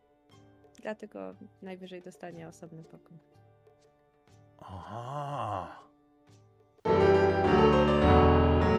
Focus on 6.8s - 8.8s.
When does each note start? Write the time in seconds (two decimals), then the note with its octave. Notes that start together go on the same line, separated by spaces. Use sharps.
6.85 F#2 E3 G3 A4
6.96 A4
7.00 G4
7.14 G4
7.30 G4
7.44 D2 D3 F#3 G4
7.58 A4
7.73 C5
7.88 D5
8.01 E1 E2 D3 F#3 F#4
8.60 A2 F#3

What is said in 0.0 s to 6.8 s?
Dlatego najwyżej dostanie osobny pokój. Aha.